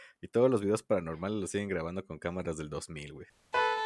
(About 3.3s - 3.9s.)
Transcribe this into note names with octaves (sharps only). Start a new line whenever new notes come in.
A4 B4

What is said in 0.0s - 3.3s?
Y todos los videos paranormales los siguen grabando con cámaras del 2000, güey.